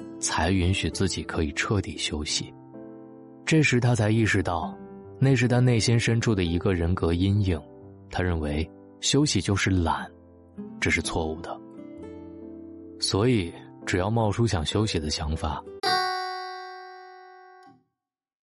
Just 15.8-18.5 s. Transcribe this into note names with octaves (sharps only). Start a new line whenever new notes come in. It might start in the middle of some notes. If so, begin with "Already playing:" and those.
F#4 G4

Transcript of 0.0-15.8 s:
才允许自己可以彻底休息？这时他才意识到，那是他内心深处的一个人格阴影。他认为休息就是懒，这是错误的。所以，只要冒出想休息的想法，